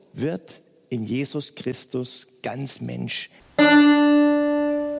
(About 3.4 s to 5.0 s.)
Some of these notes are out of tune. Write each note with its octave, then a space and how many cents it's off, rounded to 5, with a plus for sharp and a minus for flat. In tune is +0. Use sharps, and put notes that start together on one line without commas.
D4 +0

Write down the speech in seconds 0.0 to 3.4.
wird in Jesus Christus ganz Mensch,